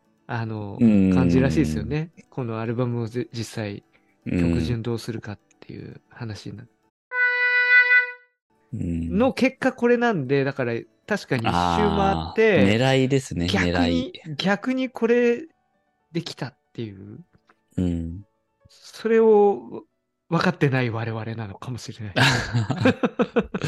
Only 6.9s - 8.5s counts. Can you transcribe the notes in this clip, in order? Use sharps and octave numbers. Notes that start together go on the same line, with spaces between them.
B4